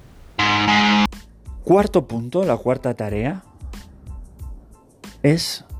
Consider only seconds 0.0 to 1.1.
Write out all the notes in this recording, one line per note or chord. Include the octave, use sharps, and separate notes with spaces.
G#2
G#2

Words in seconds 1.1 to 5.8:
cuarto punto, la cuarta tarea, es